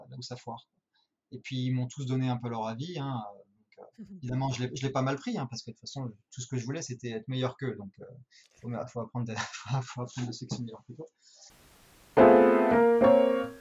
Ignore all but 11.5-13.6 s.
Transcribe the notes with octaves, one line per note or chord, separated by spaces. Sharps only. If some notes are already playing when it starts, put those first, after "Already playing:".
A3 B3 C4 F4 G#4
A#3 A#4
A#3 C4 A#4 C#5